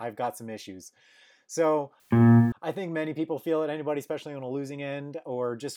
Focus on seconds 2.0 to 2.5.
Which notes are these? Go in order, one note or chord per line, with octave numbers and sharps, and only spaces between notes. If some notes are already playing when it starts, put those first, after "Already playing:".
A#2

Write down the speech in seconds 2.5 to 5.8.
I think many people feel it. Anybody, especially on a losing end or just